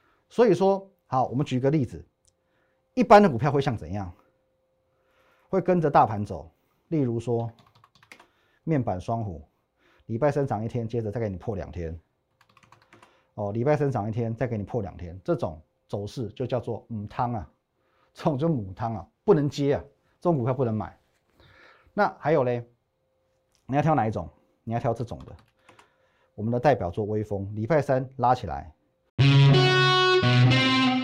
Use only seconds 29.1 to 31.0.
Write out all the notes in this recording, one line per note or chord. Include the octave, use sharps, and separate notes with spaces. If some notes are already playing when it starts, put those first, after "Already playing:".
C#3
F#4
B2
C4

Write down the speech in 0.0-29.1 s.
所以说，好，我们举个例子，一般的股票会像怎样？会跟着大盘走，例如说面板双虎，礼拜三涨一天，接着再给你破两天。哦，礼拜三涨一天，再给你破两天，这种走势就叫做母汤啊，这种就母汤啊，不能接啊，这种股票不能买。那还有嘞，你要挑哪一种？你要挑这种的。我们的代表作微风，礼拜三拉起来，